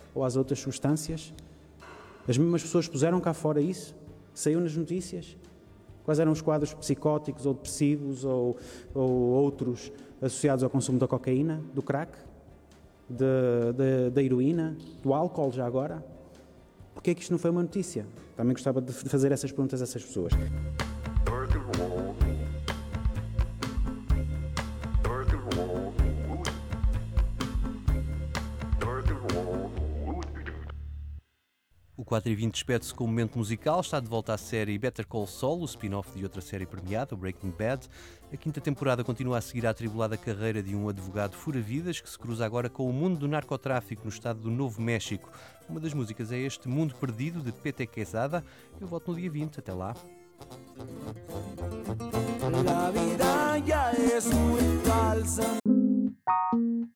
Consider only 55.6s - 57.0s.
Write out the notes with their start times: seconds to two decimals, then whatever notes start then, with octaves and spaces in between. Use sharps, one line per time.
55.66 G#3 B3 C4
56.27 F#5 A#5 C#6 D#6
56.53 A#3